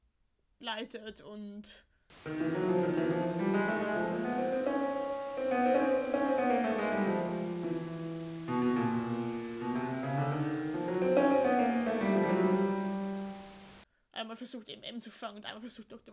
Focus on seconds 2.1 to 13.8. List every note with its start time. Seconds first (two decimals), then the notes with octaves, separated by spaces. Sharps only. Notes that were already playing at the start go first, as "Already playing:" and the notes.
2.26 D#3
2.40 E3
2.55 F#3
2.68 F3
2.83 D#3
2.97 E3
3.11 F3
3.39 G3
3.54 G#3
3.68 A3
3.81 G#3
3.96 F3
4.10 A#3
4.24 B3
4.38 C4
4.52 C4
4.66 C#4
5.37 C4
5.51 B3
5.66 C4
5.74 C#4
5.79 C4
6.14 C#4
6.26 C4
6.38 B3
6.50 A#3
6.64 A3
6.78 G#3
6.92 G3
7.06 F3
7.63 E3
8.48 B2
8.62 B2
8.76 A#2
9.61 B2
9.75 C3
10.03 C#3
10.18 D3
10.32 D#3
10.74 F3
10.88 F#3
11.02 C4
11.17 C#4
11.30 C4
11.44 B3
11.59 A#3
11.86 A3
12.01 G3
12.15 F3
12.24 G3
12.29 F#3
12.43 G3